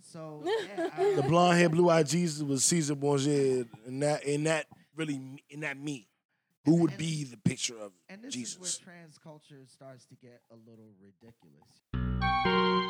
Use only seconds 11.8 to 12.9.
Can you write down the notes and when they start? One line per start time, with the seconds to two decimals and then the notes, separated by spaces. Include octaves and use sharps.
11.94 B1
12.22 G5 C#6
12.45 F#3 A#4 C6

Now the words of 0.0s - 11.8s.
So yeah, I- The blonde hair, blue eyed Jesus was Caesar Borgia, and that and that really and that me, who would be the picture of Jesus? and this Jesus. is where trans culture starts to get a little ridiculous.